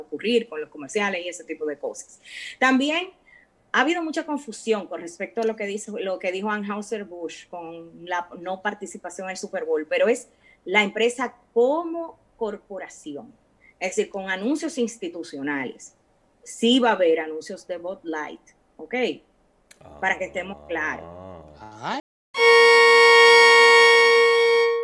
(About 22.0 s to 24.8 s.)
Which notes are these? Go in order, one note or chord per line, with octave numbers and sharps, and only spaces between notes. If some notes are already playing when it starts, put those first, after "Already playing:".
A#4 C#6